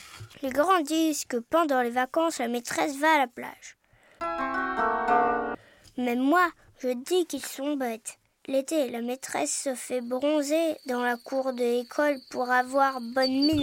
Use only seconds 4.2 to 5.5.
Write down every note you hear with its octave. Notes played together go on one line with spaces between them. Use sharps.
E4 G#5
C4 C#6
F#4 G5
A3 A#3 F#4 A4
C#3 A#3 D4